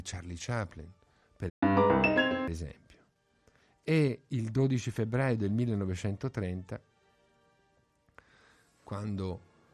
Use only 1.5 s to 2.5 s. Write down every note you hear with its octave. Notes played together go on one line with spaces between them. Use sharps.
G2
G#3 B4 A#5 D6
C2
D#4 E7
C4 G#6 F7
C4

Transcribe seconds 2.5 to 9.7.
esempio e il 12 febbraio del 1930, quando